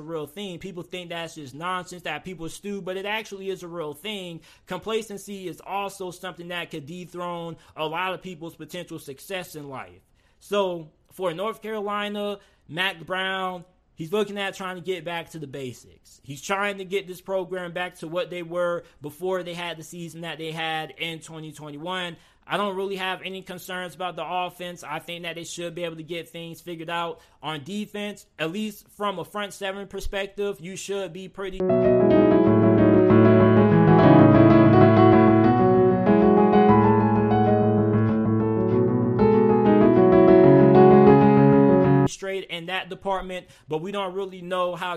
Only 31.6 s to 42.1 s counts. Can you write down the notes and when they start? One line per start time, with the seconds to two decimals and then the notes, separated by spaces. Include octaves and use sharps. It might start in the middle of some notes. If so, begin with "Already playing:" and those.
Already playing: F#3
31.69 B2 E5
31.84 B2 D#5
32.00 G#3 E4
32.10 D#4
32.16 G#3 E4
32.31 F#3 E4
32.47 A2
32.62 F#3 E4
32.78 F#3 D#4
32.94 F#3
33.10 A2
33.25 F#3 E4
33.40 A2
33.57 G#3
33.71 E3
33.87 E3 F#4
33.99 E4
34.03 C#3 D#4
34.19 A2 D#4
34.34 A2 E4
34.50 A2 E4
34.66 A2
34.73 F#4
34.81 A2 E4
34.97 A2 F#4
35.12 A2 E4
35.28 A2
35.43 B2 F#4
35.59 F#3
35.75 F#3
35.91 F#3
36.06 G#3 E4
36.22 G#3 F#4
36.37 G#3 G#4
36.53 G#3 F#5
36.69 A2 B5
36.84 G#3 A5
37.00 G#3 G#5
37.16 G#3 G#5
37.31 A2 F#5
37.47 G#3 D#5
37.62 A2
37.78 A2
37.93 A2
38.09 A2
38.25 A2
38.40 A2 A4
38.57 F#3
38.72 B2
38.88 B2
39.02 B2
39.19 G#3 A4
39.34 B2
39.49 B2 G#4
39.65 G#3 D#4
39.81 B2 E4
39.96 F#3 F#4
40.12 F#3 E4
40.28 F#3 E4
40.44 C#3
40.59 G#3
40.75 G#3 F#4
40.90 G#3
41.07 C#3 G#4
41.21 G#3
41.37 C#3
41.52 C#3
41.69 F#3
41.84 C#3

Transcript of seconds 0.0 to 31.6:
real thing. People think that's just nonsense that people stew, but it actually is a real thing. Complacency is also something that could dethrone a lot of people's potential success in life. So for North Carolina, Mack Brown, He's looking at trying to get back to the basics. He's trying to get this program back to what they were before they had the season that they had in 2021. I don't really have any concerns about the offense. I think that they should be able to get things figured out on defense. At least from a front seven perspective, you should be pretty